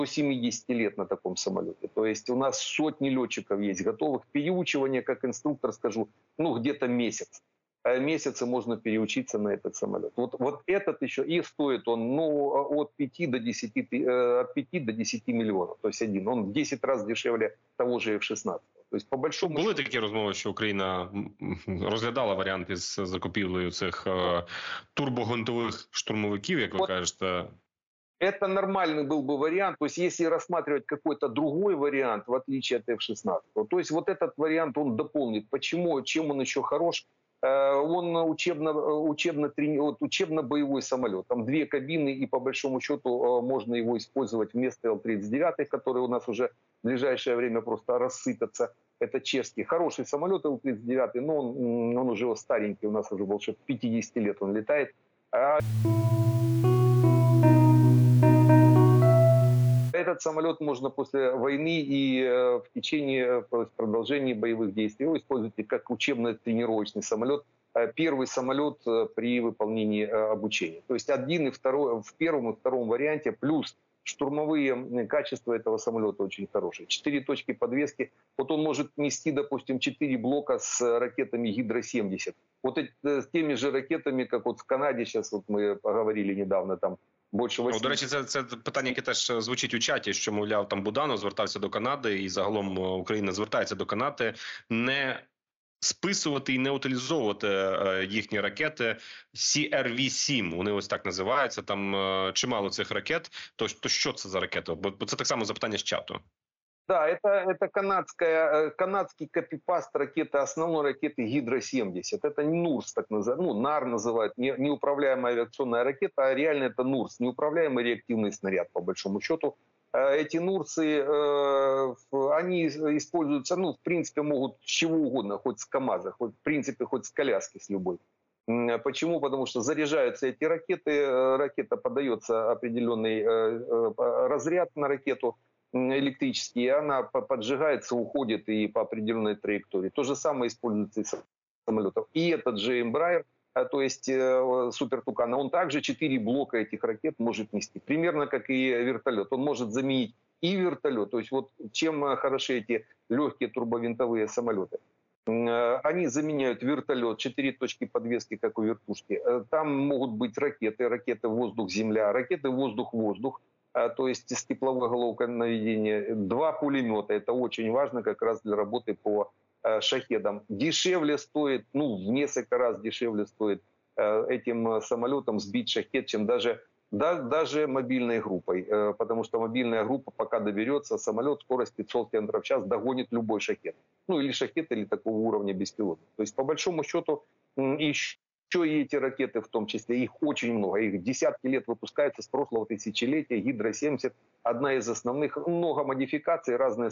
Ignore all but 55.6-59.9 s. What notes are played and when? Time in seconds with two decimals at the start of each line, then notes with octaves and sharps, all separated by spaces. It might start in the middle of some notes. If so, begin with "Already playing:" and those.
Already playing: A2
55.85 B2 E4
56.24 B2
56.63 B2 F#4
57.04 B2 E4
57.43 B2 D#4
57.83 B2
58.22 B2 D#4
58.49 D#4
58.62 B2
58.76 F#4
59.02 B2 E5
59.42 B2